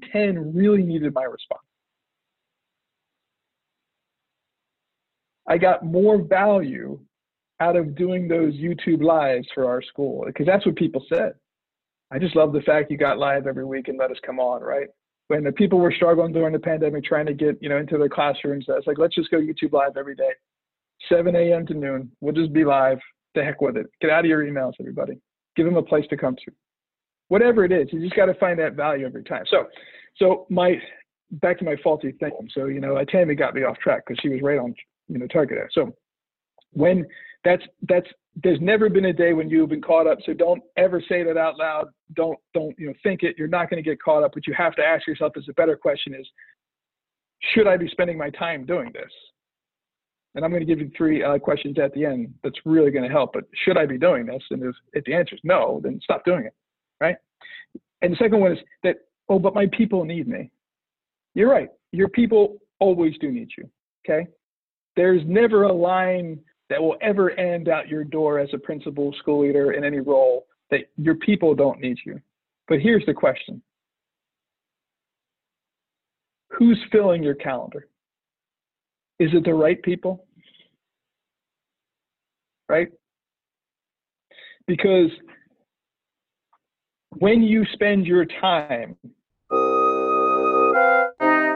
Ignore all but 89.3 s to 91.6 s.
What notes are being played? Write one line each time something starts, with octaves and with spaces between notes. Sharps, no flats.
C2 D#6
C4 B4 F5
C3 D#4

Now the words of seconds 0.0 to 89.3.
10 really needed my response. I got more value out of doing those YouTube lives for our school because that's what people said. I just love the fact you got live every week and let us come on, right? When the people were struggling during the pandemic trying to get, you know, into their classrooms, I was like, let's just go YouTube live every day. 7 a.m. to noon. We'll just be live. The heck with it. Get out of your emails, everybody. Give them a place to come to. Whatever it is, you just got to find that value every time. So, so my back to my faulty thing. So, you know, Tammy got me off track because she was right on, you know, target there. So, when that's that's there's never been a day when you've been caught up. So don't ever say that out loud. Don't don't you know think it. You're not going to get caught up. What you have to ask yourself is a better question is, should I be spending my time doing this? And I'm going to give you three uh, questions at the end that's really going to help. But should I be doing this? And if, if the answer is no, then stop doing it, right? And the second one is that, oh, but my people need me. You're right. Your people always do need you, okay? There's never a line that will ever end out your door as a principal, school leader, in any role that your people don't need you. But here's the question Who's filling your calendar? Is it the right people? Right? Because when you spend your time